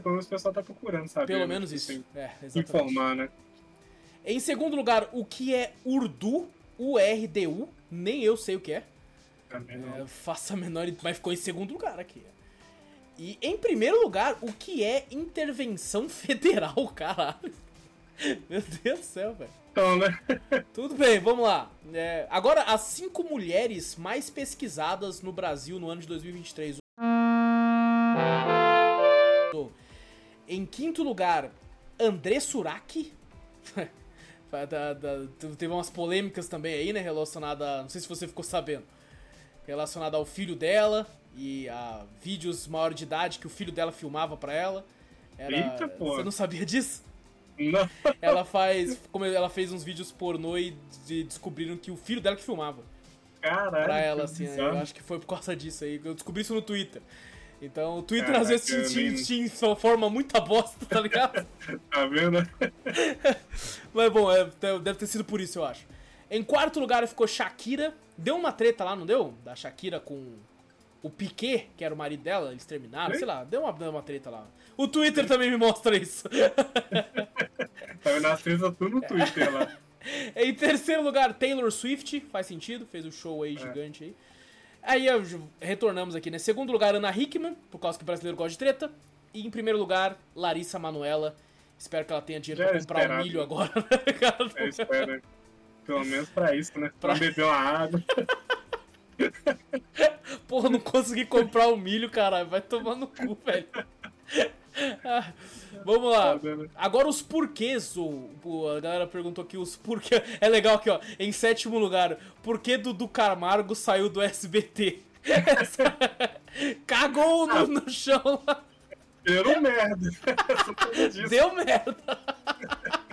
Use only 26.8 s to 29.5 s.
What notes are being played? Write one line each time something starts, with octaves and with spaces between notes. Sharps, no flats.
A#3
C3 E3
F4 A4
C5 D5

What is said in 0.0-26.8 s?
Pelo menos o pessoal tá procurando, sabe? Pelo menos isso. Assim, É, exatamente. informar, né? Em segundo lugar, o que é Urdu? U-R-D-U? Nem eu sei o que é. É, faço a menor mas ficou em segundo lugar aqui. E em primeiro lugar, o que é intervenção federal, caralho? Meu Deus do céu, velho. Então, né? Tudo bem, vamos lá. É, agora, as cinco mulheres mais pesquisadas no Brasil no ano de 2023.